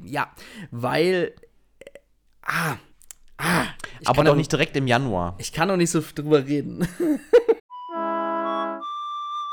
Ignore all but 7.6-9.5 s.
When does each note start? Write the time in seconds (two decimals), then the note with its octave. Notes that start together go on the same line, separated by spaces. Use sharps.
7.71 B5
7.90 G#3 C#4 E4
8.44 C#6
8.80 D6